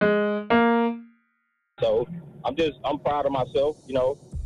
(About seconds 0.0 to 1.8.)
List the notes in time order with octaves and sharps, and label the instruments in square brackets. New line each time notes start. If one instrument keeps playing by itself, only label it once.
[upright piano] G#3
A#3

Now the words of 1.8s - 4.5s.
So I'm just I'm proud of myself, you know,